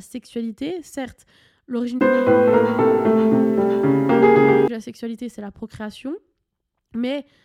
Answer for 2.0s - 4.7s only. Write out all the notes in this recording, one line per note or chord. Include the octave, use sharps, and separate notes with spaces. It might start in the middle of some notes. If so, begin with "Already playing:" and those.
B3 C5
A2 B4
A4
A#3 A#4
C3 A4
A3
C3
G3
C#3
A#3 G4
G#4
C#3 G#4
G4